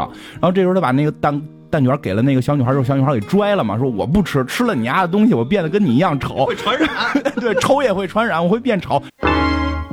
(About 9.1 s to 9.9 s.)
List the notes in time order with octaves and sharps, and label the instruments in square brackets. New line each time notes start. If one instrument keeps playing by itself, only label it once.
[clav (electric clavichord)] G1 E3 A5 [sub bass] D#2 [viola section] C#4 C6 [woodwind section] D#4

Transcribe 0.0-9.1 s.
然后这时候他把那个蛋。蛋卷给了那个小女孩之后，小女孩给拽了嘛，说我不吃，吃了你丫的东西，我变得跟你一样丑，会传染，对，丑也会传染，我会变丑。